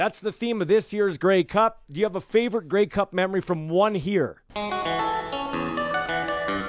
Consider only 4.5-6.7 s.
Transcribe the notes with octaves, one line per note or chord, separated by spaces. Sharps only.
G#3
F#4
E3
A4
C#4
E2
D5
F#5
E3
D5
G2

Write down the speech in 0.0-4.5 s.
That's the theme of this year's Grey Cup. Do you have a favorite Grey Cup memory from one here?